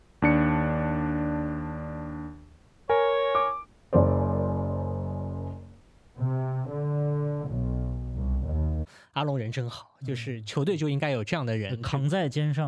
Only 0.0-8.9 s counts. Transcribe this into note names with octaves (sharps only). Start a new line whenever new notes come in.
D#2 D4 C#7
A#4 C#5 G#5
D6
F#1 F#2 C5 D5
C3
D3
B1
C2
D#2